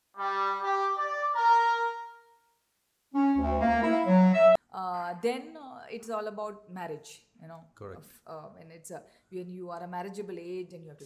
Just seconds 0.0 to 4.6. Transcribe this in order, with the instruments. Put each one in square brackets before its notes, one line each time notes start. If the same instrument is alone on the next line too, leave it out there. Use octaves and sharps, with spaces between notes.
[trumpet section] G3
G4
D5
A#4
[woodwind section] C#4
D2
A#3
E4
F#3
E5